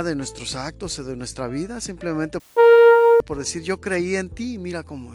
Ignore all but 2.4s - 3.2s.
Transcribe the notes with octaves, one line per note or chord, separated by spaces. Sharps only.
A#4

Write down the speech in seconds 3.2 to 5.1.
por decir yo creía en ti y mira cómo